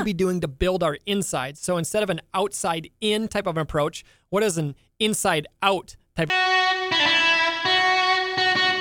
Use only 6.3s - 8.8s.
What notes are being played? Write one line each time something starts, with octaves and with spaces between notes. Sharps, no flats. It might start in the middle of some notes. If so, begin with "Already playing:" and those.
Already playing: F#4
E4
D4
E4
F#4
F#4
F#4